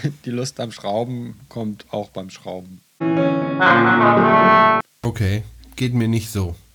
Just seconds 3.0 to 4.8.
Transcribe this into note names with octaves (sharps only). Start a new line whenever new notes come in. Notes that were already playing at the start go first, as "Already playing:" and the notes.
Already playing: E3 C#4
C#4
C#4
F#3
A#2 F3
F#3
A#2
A3
G#3
G3
A3
G3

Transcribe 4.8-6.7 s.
Okay, geht mir nicht so.